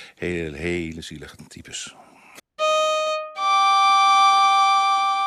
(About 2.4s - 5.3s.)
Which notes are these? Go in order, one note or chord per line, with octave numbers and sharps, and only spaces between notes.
D#5
G5 D6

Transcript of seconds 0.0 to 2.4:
hele, hele zielige types.